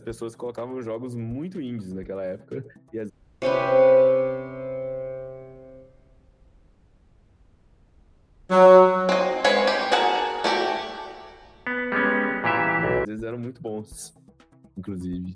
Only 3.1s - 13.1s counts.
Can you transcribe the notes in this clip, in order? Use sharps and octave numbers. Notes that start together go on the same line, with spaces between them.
C3 C#4 G4 B4
F#3
C4 D#5
G#3 C4 B4 C#5
G4
F#4 G#4 A#4 F#5 A5
A3 F#4 G4
B3
G3 G#3 B3 C#4
A#2 E3 G4 E5
B1